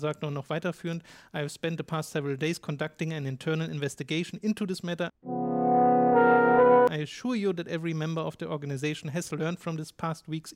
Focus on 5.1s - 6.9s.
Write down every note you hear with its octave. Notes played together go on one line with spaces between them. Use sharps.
C#3 F3 B3
A#4
B4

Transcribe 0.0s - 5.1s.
sagt noch, noch weiterführend, I have spent the past several days conducting an internal investigation into this matter.